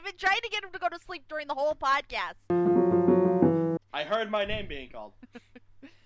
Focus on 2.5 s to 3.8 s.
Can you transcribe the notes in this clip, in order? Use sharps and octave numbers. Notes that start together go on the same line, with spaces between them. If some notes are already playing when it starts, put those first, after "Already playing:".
Already playing: F3
F3
F#3
F3
F#3
F3
E3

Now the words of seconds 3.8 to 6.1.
I heard my name being called.